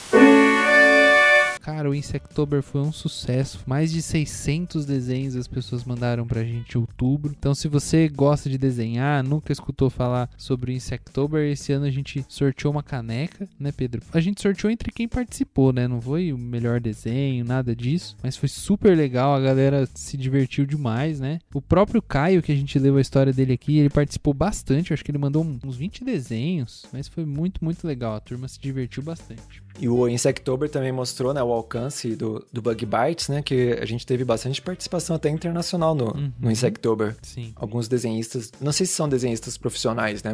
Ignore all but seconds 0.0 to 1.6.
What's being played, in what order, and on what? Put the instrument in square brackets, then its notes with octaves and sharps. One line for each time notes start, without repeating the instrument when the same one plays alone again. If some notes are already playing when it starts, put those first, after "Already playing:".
[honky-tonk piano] A3 C#4 [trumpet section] D4 F#4
[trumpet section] F#4 D5